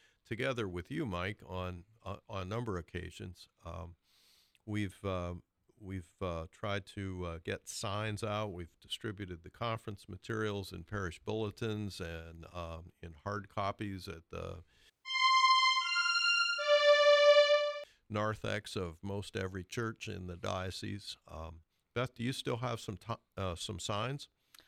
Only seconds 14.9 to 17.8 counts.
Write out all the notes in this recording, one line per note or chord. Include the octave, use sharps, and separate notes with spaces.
C6
F6
D5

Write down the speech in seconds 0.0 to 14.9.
together with you, Mike, on uh, on a number of occasions. Um, we've uh, we've uh, tried to uh, get signs out. We've distributed the conference materials in parish bulletins and um, in hard copies at the